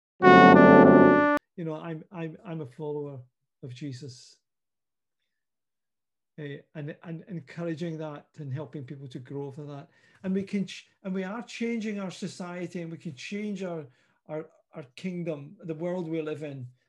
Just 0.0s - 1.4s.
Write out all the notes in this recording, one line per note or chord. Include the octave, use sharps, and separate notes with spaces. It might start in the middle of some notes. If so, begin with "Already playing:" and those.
G1 F#2 F#3 A3 C4 F#4
D4
D4